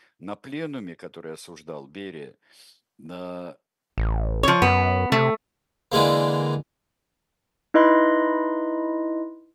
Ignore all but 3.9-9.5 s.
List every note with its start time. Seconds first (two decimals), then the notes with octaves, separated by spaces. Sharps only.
3.98 A1
4.43 F3 C#5
4.62 F#2 B3
5.12 C3 A3
5.92 D3 E3 G#3 A#3
7.74 D#4 E4 B4 D#5 B5 C6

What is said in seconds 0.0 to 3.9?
на пленуме, который осуждал Берия,